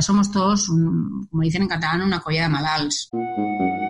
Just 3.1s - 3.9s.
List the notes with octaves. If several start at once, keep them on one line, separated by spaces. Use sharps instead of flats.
A#2 F#5
G#2
F#2